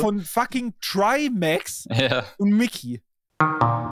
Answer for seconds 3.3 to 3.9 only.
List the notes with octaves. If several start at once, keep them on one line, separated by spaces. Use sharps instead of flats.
D#3
A#2